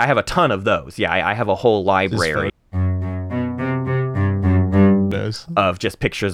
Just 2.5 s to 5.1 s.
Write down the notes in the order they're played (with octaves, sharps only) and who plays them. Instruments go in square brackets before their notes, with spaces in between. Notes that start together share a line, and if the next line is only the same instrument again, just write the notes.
[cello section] F#2
F#2
B2
C3
C3
G2
F#2
G2